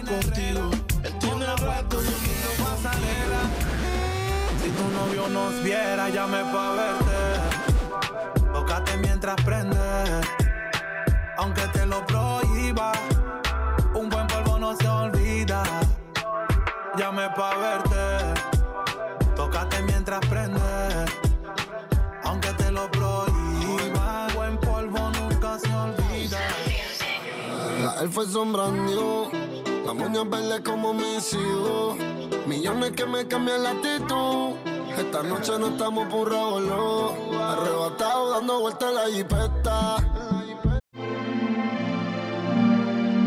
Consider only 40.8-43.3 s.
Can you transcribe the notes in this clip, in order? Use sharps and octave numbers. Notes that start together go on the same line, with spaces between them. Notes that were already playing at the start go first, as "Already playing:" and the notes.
A#2 A3 C4 C5
A2 F3 C4 D5
A#2 G3 A#3 D5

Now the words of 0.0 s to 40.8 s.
contigo. Él tiene rato durmiendo pasarela. Si tu novio nos viera, llame pa' verte. Tócate mientras prende. Aunque te lo prohíba, un buen polvo no se olvida. Llame pa' verte. Tócate mientras prende. Aunque te lo prohíba, buen polvo nunca se olvida. La él fue sombrando, la moña verde como mis hijos. Millones que me cambian la actitud. Esta noche no estamos por no. Arrebatado dando vueltas la jipeta.